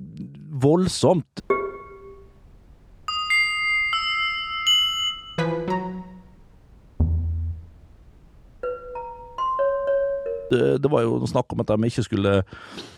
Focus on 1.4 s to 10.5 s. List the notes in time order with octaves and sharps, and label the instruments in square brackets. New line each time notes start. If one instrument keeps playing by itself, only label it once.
[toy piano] G4
[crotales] D#6
C7
E6
F#7
[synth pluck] E3 F3 B4 G#5 B6
F#3 A#5
[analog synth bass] E2
[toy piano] B4
A#5
C6
C#5
C#5
A#4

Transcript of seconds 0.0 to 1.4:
voldsomt.